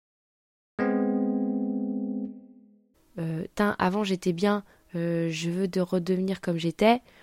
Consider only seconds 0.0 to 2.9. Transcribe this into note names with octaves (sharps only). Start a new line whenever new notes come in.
G#3 B3 C4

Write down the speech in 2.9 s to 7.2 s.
euh, avant j'étais bien, euh, je veux de redevenir comme j'étais,